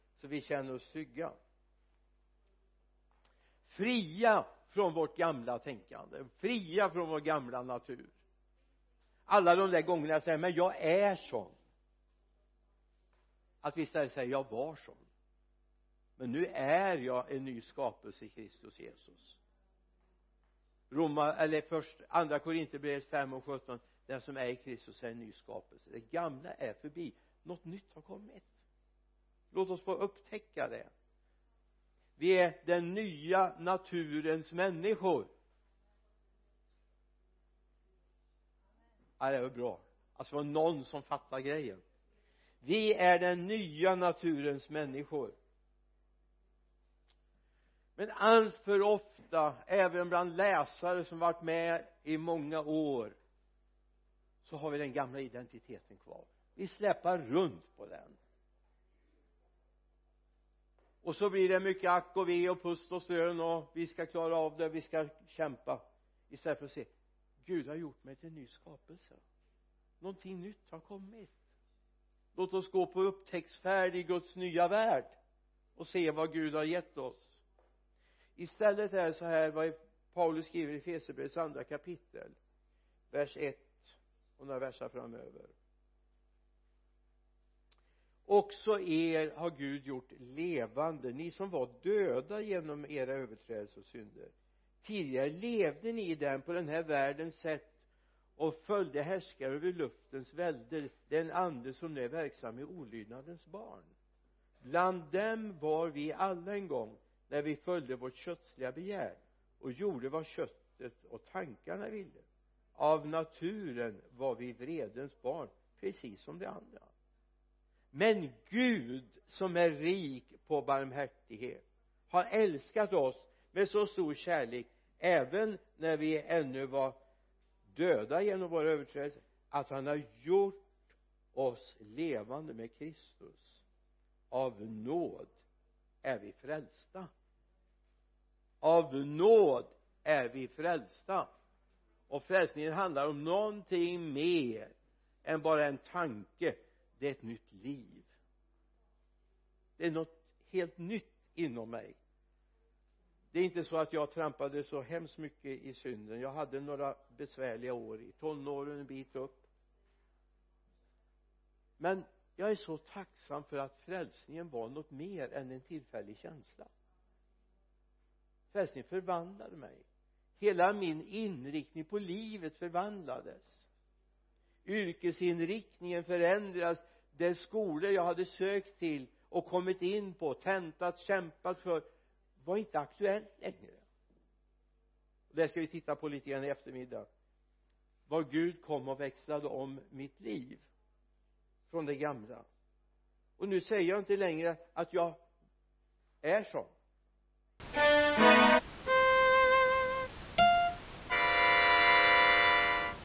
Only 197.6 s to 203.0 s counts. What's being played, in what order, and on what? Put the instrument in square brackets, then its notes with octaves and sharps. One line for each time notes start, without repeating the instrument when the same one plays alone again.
[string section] D4
A3 B3 D#4
[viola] C5
[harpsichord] F5
[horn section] G#2 B4 C5 D5 F5 B5